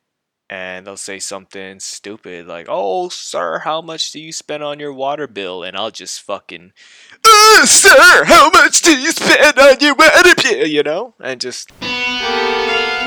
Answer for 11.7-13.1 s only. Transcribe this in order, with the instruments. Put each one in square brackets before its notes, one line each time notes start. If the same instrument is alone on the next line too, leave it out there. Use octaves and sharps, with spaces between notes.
[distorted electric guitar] B3
[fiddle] A#3 A4 [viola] G4
[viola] F5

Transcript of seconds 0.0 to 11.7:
and they'll say something stupid like, "Oh, sir, how much do you spend on your water bill?" And I'll just fucking, uh, "Sir, how much do you spend on your water bill?" You know, and just